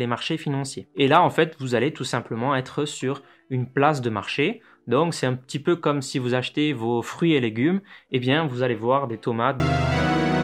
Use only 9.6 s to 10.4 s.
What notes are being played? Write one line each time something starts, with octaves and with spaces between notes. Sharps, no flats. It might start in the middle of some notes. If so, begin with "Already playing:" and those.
Already playing: E2 C3 D#3 E5 F5
D#2 D#3 F#3 B3 E4 F#5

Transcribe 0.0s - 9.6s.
les marchés financiers. Et là, en fait, vous allez tout simplement être sur une place de marché. Donc, c'est un petit peu comme si vous achetez vos fruits et légumes. Eh bien, vous allez voir des tomates,